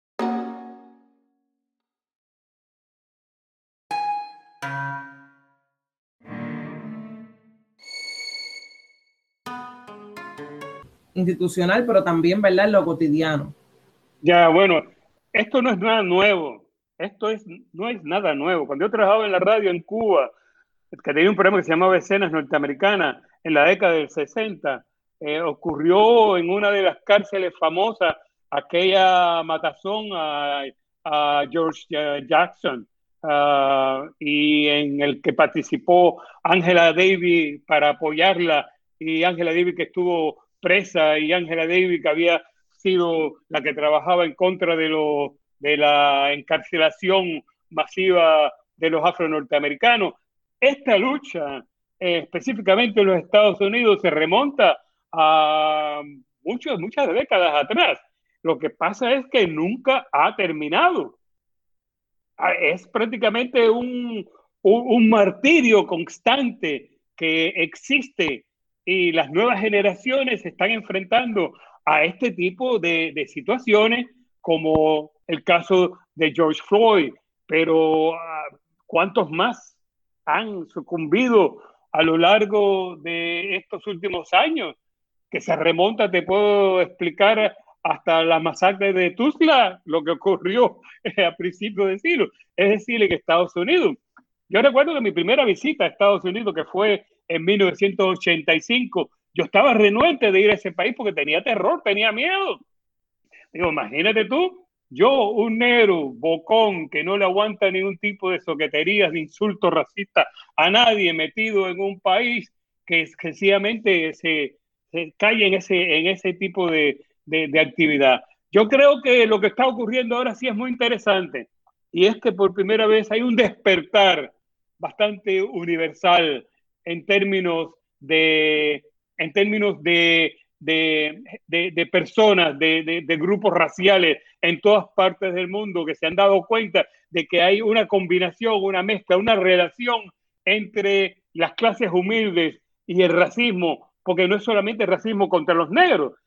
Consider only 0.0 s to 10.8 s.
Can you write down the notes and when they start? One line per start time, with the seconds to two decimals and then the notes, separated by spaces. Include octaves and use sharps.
0.19 A#3 C#4 F#4
3.91 G#5
4.62 C#3
6.25 A#2 D3 D#3 G3
6.77 A3
7.84 C#7
9.46 B3
9.87 G#3
10.17 F4
10.38 D3
10.61 C#5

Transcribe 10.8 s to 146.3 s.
institucional, pero también, ¿verdad? En lo cotidiano. Ya, bueno, esto no es nada nuevo. Esto es, no es nada nuevo. Cuando yo trabajaba en la radio en Cuba, que tenía un programa que se llamaba Escenas Norteamericanas en la década del 60, eh, ocurrió en una de las cárceles famosas aquella matazón a, George Jackson ah, y en el que participó Angela Davis para apoyarla y Angela Davis que estuvo presa y Angela Davis que había sido la que trabajaba en contra de, lo, de la encarcelación masiva de los afro-norteamericanos. Esta lucha, eh, específicamente en los Estados Unidos, se remonta a muchas, muchas décadas atrás. Lo que pasa es que nunca ha terminado. Es prácticamente un, un, martirio constante que existe y las nuevas generaciones están enfrentando a este tipo de, de situaciones como el caso de George Floyd, pero ah, ¿cuántos más han sucumbido a lo largo de estos últimos años? que se remonta, te puedo explicar hasta la masacre de Tuzla, lo que ocurrió a principios de siglo, es decir, en Estados Unidos. Yo recuerdo que mi primera visita a Estados Unidos, que fue en 1985, yo estaba renuente de ir a ese país porque tenía terror, tenía miedo. Digo, imagínate tú, yo, un negro, bocón, que no le aguanta ningún tipo de soqueterías, ni insultos racistas a nadie, metido en un país que sencillamente se, cae en ese, en ese tipo de, de, actividad. Yo creo que lo que está ocurriendo ahora sí es muy interesante y es que por primera vez hay un despertar bastante universal en términos de, en términos de, de, de personas, de, grupos raciales en todas partes del mundo que se han dado cuenta de que hay una combinación, una mezcla, una relación entre las clases humildes y el racismo porque no es solamente racismo contra los negros,